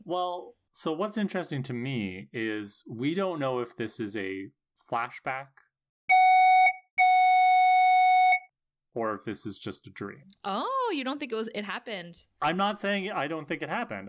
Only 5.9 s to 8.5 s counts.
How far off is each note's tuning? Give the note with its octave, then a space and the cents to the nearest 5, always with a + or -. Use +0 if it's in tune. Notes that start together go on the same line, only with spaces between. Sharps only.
F#5 +10
F#5 +0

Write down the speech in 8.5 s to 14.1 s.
or if this is just a dream. Oh, you don't think it was? It happened. I'm not saying I don't think it happened.